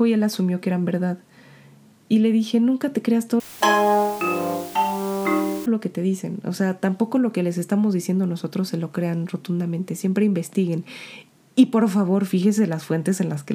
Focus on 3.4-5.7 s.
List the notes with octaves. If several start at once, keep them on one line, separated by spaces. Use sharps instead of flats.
G#3 E4 G#5 C6
G2 F3 F4
G3 F#5 A5
D#4 F4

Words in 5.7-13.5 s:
lo que te dicen. O sea, tampoco lo que les estamos diciendo nosotros se lo crean rotundamente. Siempre investiguen. Y por favor, fíjese las fuentes en las que